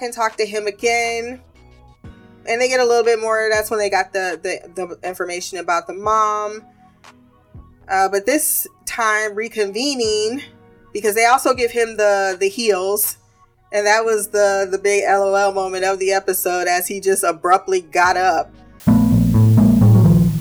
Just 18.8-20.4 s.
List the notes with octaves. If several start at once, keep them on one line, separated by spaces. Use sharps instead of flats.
A#1 A3 B3
A#1
A2
A#1 G#3 A#3
A2 G3 A3
F#3
A#1 D#3 F3